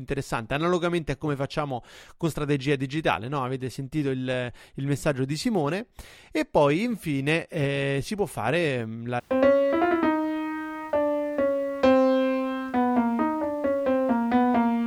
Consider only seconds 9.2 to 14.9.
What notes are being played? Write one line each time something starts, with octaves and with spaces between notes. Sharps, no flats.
C4
C#4
E4
F4
E4
D#4
D4
C#4
C4
B3
A#3
D#4
D4
C#4
C4
A#3
B3
A#3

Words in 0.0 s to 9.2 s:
interessante, analogamente a come facciamo con strategia digitale, no? Avete sentito il, il messaggio di Simone? E poi infine eh, si può fare mm, la